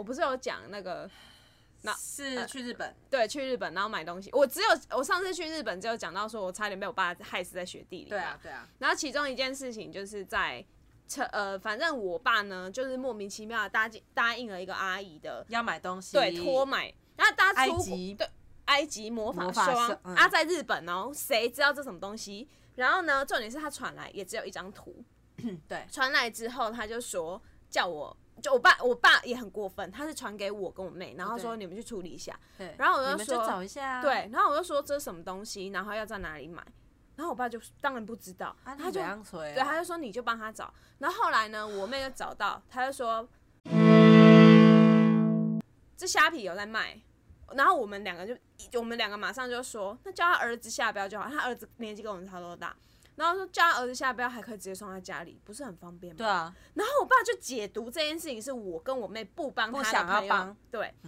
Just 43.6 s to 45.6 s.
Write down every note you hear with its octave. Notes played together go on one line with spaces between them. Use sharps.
E3 A3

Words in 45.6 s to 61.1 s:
这虾皮有在卖。然后我们两个就，我们两个马上就说，那叫他儿子下标就好。他儿子年纪跟我们差不多大，然后说叫他儿子下标还可以直接送他家里，不是很方便吗？对啊，然后我爸就解读这件事情是我跟我妹不帮他想要帮，对。